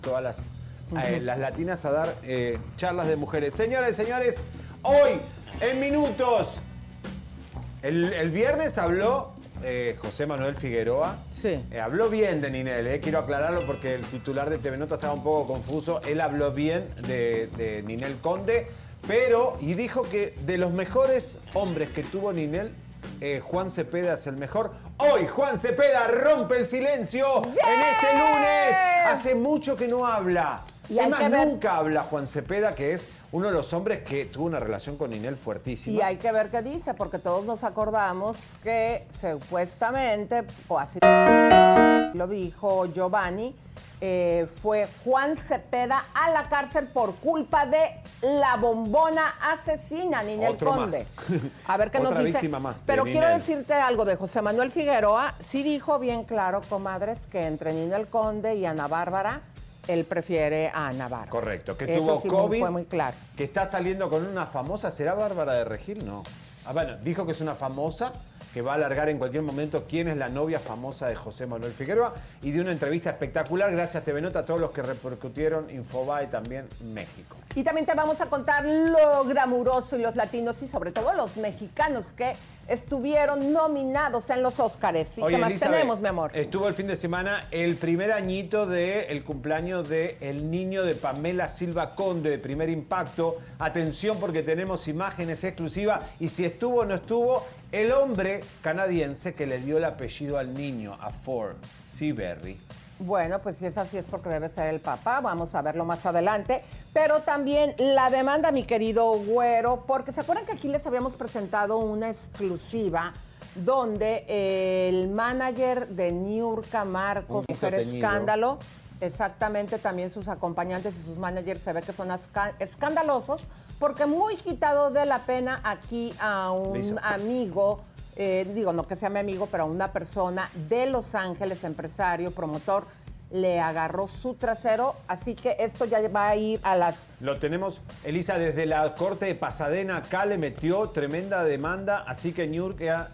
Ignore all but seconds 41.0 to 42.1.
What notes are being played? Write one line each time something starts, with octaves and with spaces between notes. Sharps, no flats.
F#3 D#5 F5
A#3 D#4
F#3 E5 F#5
A#3 D#4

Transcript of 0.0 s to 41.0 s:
todas las, eh, las latinas a dar eh, charlas de mujeres. Señoras y señores, hoy, en minutos, el, el viernes habló eh, José Manuel Figueroa. Sí. Eh, habló bien de Ninel, eh, quiero aclararlo porque el titular de TV Nota estaba un poco confuso. Él habló bien de, de Ninel Conde, pero, y dijo que de los mejores hombres que tuvo Ninel, eh, Juan Cepeda es el mejor. Hoy Juan Cepeda rompe el silencio en este lunes. Hace mucho que no habla. Y hay Además, que ver- nunca habla Juan Cepeda, que es uno de los hombres que tuvo una relación con Ninel fuertísima. Y hay que ver qué dice, porque todos nos acordamos que supuestamente, o así